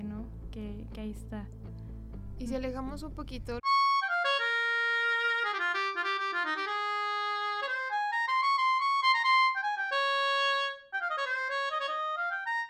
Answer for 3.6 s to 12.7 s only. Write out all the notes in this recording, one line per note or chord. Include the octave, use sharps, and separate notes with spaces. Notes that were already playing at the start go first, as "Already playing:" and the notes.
C#6
G5
F5
C#5
A#4
G#4
G4
F4
G4
F4
G4
G4
F4
D#4
G4
G#4
C#5
C5
G#5
A#5
C6
C#6
C6
C#6
C6
A#5
C6
G5
G#5
G5
C#5
G5
F5
D#5
C#5
C5
C#5
D#5
C#5
D#5
F5
G5
A#5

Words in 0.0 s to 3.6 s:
¿no? Que, que ahí está. Y si alejamos un poquito